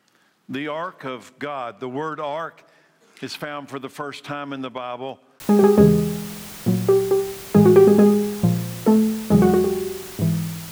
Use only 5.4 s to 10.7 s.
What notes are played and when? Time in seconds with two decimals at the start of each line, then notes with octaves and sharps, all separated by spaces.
5.49 G#3 G#4
5.59 G4
5.63 G#3 G#4
5.78 E2 C#3 E3 G#3 G#4
6.66 A#2 F#3
6.89 G4
7.11 G4
7.55 A2 E3 G#3 G#4
7.66 F#4
7.76 G4
7.87 G#3 G#4
7.98 G#3 G#4
8.43 A#2 F3
8.86 A3 A4
9.30 E2 C#3 F#3 G#3 G#4
9.42 F#4
9.54 F#4
9.64 G4
10.19 G#2 E3